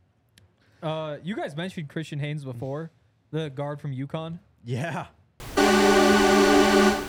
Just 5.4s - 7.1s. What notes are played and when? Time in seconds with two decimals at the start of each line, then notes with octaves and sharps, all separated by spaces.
5.57 G#3 D4 F#4 G4 F#6